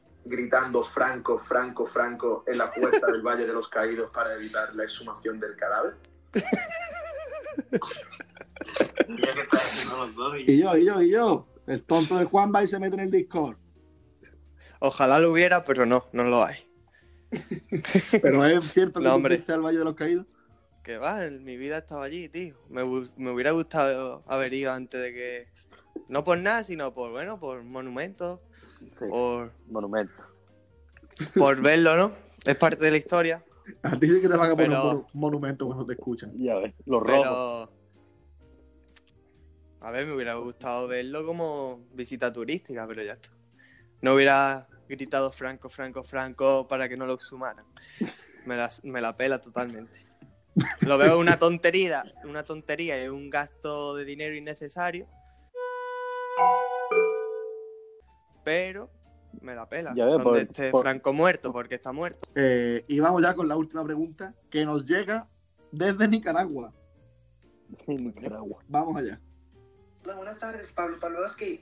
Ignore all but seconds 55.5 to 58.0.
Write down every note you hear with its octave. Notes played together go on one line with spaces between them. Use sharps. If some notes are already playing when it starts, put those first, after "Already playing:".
B4
F#5 G5 B5
A4